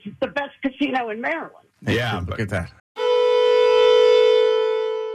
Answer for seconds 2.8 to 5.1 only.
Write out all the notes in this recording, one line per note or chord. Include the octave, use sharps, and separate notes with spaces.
A4 B4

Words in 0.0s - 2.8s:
It's the best casino in Maryland. Yeah, Look at that.